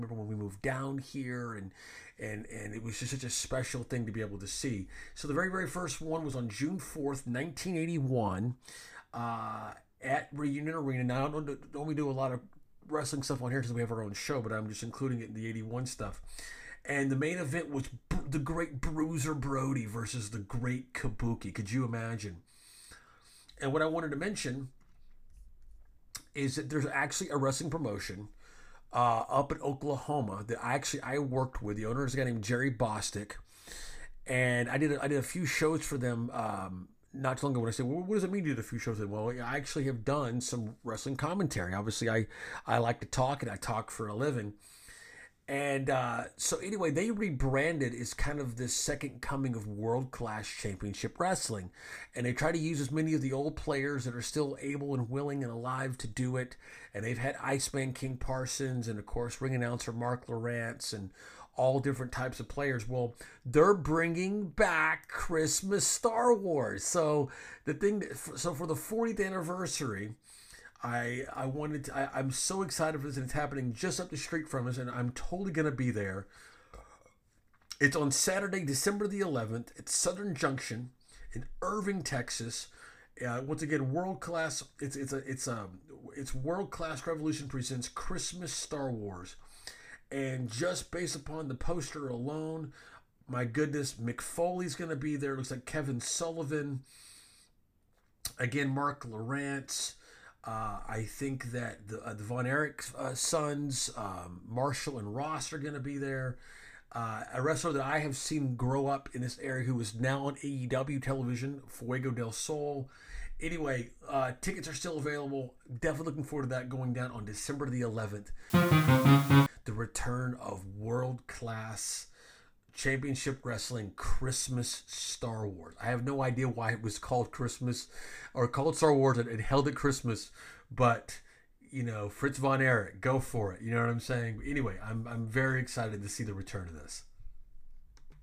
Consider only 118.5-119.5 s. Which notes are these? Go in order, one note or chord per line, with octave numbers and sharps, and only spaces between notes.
F3
D#3
C3
C#3
C#3